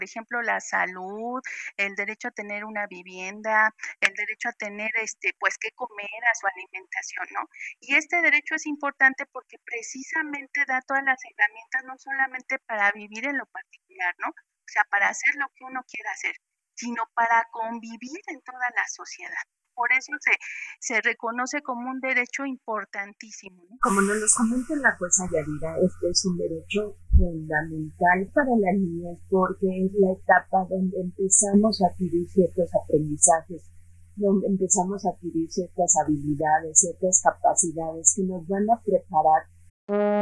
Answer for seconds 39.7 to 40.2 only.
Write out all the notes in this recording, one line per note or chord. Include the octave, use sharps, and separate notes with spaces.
G#3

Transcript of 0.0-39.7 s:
ejemplo la salud, el derecho a tener una vivienda, el derecho a tener, este, pues, qué comer, a su alimentación, ¿no? Y este derecho es importante porque precisamente da todas las herramientas no solamente para vivir en lo particular, ¿no? o sea, para hacer lo que uno quiera hacer, sino para convivir en toda la sociedad. Por eso se, se reconoce como un derecho importantísimo. Como nos lo comenta la jueza Yadira, este es un derecho fundamental para la niñez porque es la etapa donde empezamos a adquirir ciertos aprendizajes, donde empezamos a adquirir ciertas habilidades, ciertas capacidades que nos van a preparar